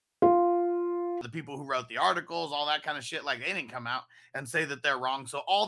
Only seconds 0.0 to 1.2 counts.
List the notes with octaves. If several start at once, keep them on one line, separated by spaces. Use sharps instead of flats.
F4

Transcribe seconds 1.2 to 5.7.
the people who wrote the articles, all that kind of shit, like they didn't come out and say that they're wrong. So all